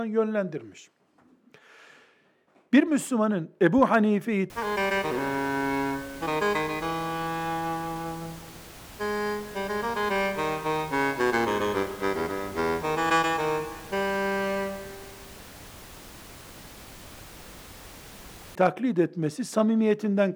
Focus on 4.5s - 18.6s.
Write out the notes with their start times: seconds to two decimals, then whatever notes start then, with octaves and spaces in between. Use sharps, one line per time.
4.57 A#3
4.63 G#3
4.77 G3
4.90 G3
5.04 D#3
5.11 B2
5.18 C#3
6.22 E3
6.27 D#3
6.41 G#3
6.55 D#3
6.68 D#3
6.81 E3
9.00 G#3
9.55 G3
9.69 G#3
9.82 A#3
9.96 G#3
10.10 G3
10.37 D#3
10.64 D#3
10.91 C#3
11.19 B2
11.33 A#2
11.46 G#2
11.60 G#2
11.74 G2
12.01 G2
12.15 E2
12.28 G2
12.56 E2
12.83 D#3
12.97 E3
13.11 E3
13.24 E3
13.38 D#3
13.92 G3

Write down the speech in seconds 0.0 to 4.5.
yönlendirmiş. Bir Müslümanın Ebu Hanife'yi